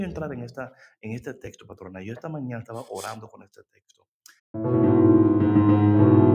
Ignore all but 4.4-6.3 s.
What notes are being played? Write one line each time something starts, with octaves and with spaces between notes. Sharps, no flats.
A2
B2
A2
G#2
G#2
G#2
G#2
A2
B2
E3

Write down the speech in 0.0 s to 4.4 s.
yo entrar en, esta, en este texto, patrona, yo esta mañana estaba orando con este texto